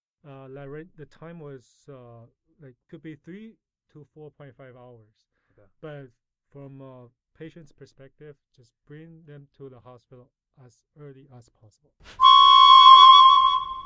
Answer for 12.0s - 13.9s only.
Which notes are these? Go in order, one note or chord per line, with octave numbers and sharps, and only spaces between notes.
C6 C#6